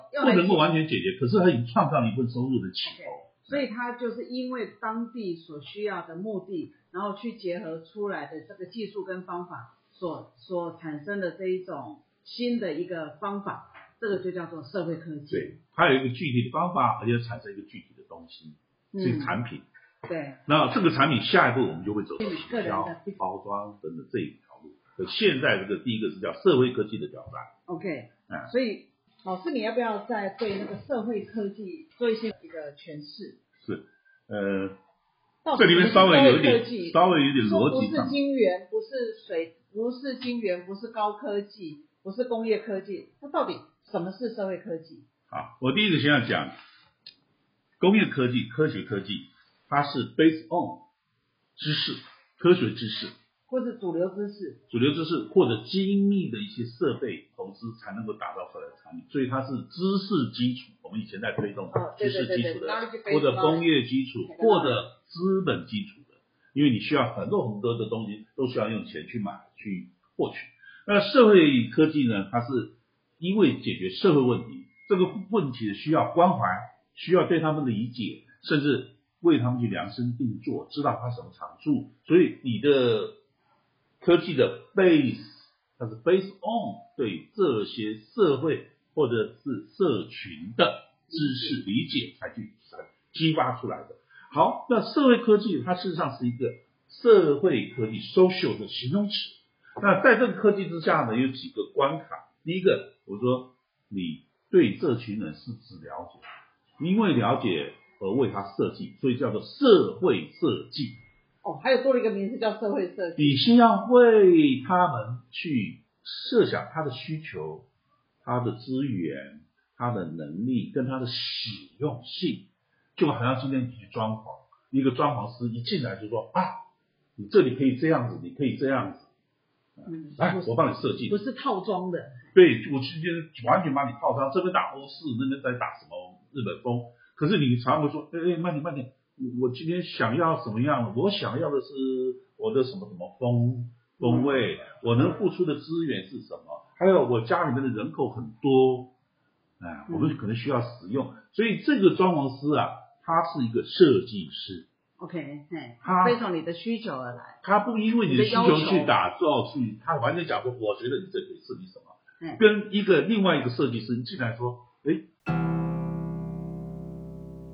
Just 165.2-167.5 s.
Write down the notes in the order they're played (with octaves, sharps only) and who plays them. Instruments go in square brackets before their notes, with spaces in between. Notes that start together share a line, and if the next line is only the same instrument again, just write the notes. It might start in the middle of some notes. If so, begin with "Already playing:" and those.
[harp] C2 E3 B3 E4 F6 E7